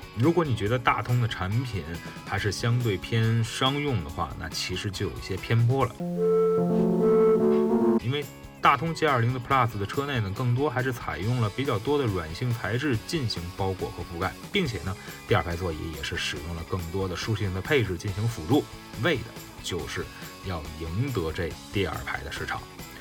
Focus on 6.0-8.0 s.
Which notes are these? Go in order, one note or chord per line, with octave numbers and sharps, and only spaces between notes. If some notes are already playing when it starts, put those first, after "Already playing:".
Already playing: F3
A4
F3
A3
F#3
F#4
A#3 A4
A3 F#4
A#3 F#4
A3 F4